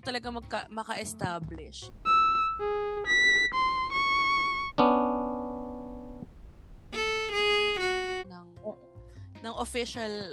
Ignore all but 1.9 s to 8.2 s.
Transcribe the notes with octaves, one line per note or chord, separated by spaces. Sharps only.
E6
G#4
B6
C6
C#6
B3 C#4 D4
A4
G#4
F#4